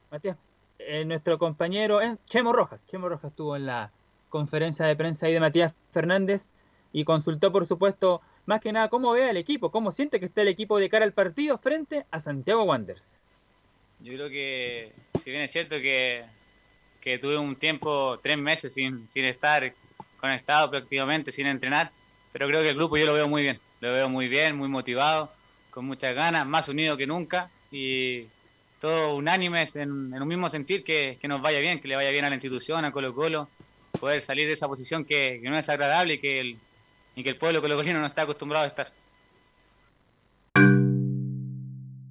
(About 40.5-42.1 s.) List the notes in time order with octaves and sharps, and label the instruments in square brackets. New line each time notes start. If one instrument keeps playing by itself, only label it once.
[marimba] C3 G3 D4 G4 F#6 G6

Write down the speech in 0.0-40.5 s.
Matías eh, nuestro compañero eh, Chemo Rojas. Chemo Rojas estuvo en la conferencia de prensa ahí de Matías Fernández y consultó, por supuesto, más que nada cómo ve al equipo, cómo siente que está el equipo de cara al partido frente a Santiago Wanderers. Yo creo que, si bien es cierto que, que tuve un tiempo, tres meses sin, sin estar conectado prácticamente, sin entrenar, pero creo que el grupo yo lo veo muy bien, lo veo muy bien, muy motivado, con muchas ganas, más unido que nunca y todos unánimes en, un mismo sentir que, que, nos vaya bien, que le vaya bien a la institución, a Colo Colo, poder salir de esa posición que, no es agradable y que el, y que el pueblo colocolino no está acostumbrado a estar.